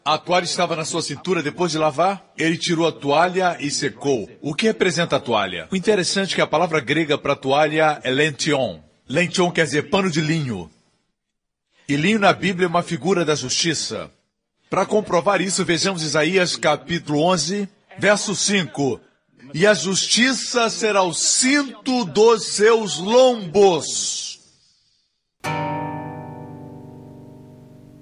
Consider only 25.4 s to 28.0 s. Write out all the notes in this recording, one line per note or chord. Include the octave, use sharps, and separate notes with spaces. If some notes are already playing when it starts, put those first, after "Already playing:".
G2 B2 D3 D#3 A4 D5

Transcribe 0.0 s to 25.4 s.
A toalha estava na sua cintura depois de lavar. Ele tirou a toalha e secou. O que representa a toalha? O interessante é que a palavra grega para toalha é lention. Lention quer dizer pano de linho. E linho na Bíblia é uma figura da justiça. Para comprovar isso, vejamos Isaías capítulo 11, verso 5. E a justiça será o cinto dos seus lombos